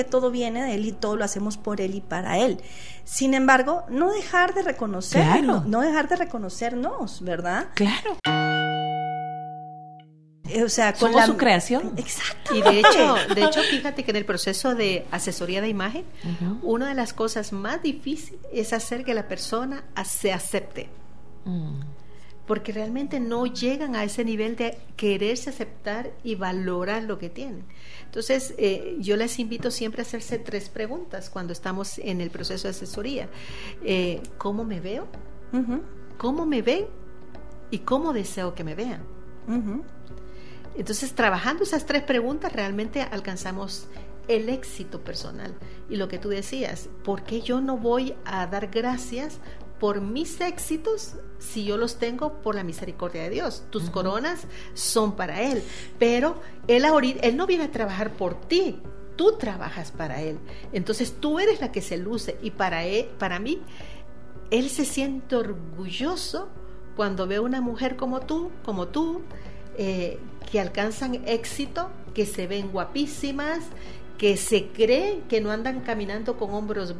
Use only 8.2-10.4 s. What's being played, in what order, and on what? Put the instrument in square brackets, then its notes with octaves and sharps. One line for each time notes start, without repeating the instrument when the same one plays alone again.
[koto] D#3 [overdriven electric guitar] F#5